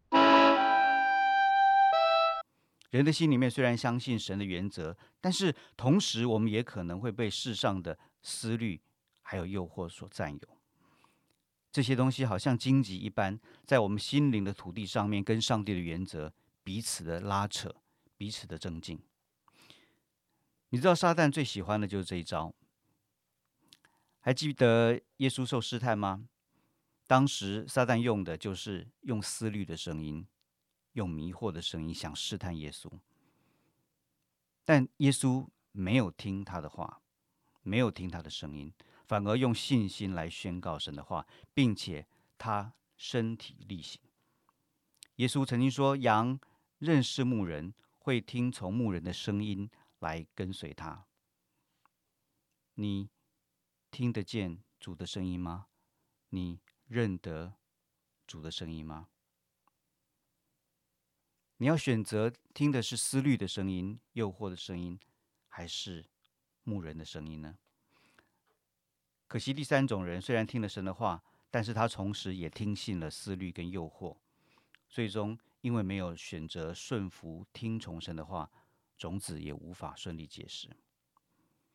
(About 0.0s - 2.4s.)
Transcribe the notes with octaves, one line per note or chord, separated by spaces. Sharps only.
C#4 E4 B5
G5
E5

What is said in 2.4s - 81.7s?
人的心里面虽然相信神的原则，但是同时我们也可能会被世上的思虑还有诱惑所占有。这些东西好像荆棘一般，在我们心灵的土地上面，跟上帝的原则彼此的拉扯，彼此的增进。你知道撒旦最喜欢的就是这一招。还记得耶稣受试探吗？当时撒旦用的就是用思虑的声音，用迷惑的声音，想试探耶稣。但耶稣没有听他的话，没有听他的声音，反而用信心来宣告神的话，并且他身体力行。耶稣曾经说：“羊认识牧人，会听从牧人的声音。”来跟随他，你听得见主的声音吗？你认得主的声音吗？你要选择听的是思虑的声音、诱惑的声音，还是牧人的声音呢？可惜第三种人虽然听了神的话，但是他同时也听信了思虑跟诱惑，最终因为没有选择顺服听从神的话，种子也无法顺利结实。